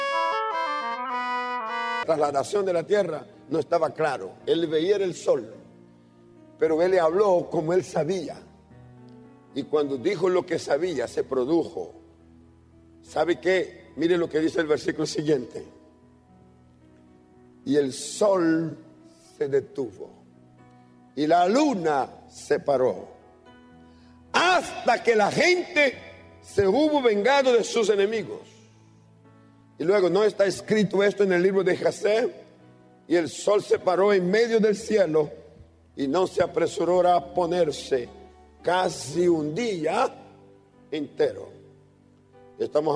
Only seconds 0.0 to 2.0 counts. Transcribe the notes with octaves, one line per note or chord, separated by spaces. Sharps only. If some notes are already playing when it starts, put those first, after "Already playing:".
Already playing: C#5
E4
A4
E4 C5
D4
A#3
B3
C4
B3 B4
A3
A#3 B4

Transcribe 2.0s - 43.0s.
trasladación de la tierra no estaba claro. Él veía el sol, pero él le habló como él sabía. Y cuando dijo lo que sabía, se produjo. ¿Sabe qué? Mire lo que dice el versículo siguiente. Y el sol se detuvo y la luna se paró hasta que la gente se hubo vengado de sus enemigos. Y luego no está escrito esto en el libro de Jasé. Y el sol se paró en medio del cielo y no se apresuró a ponerse casi un día entero. Estamos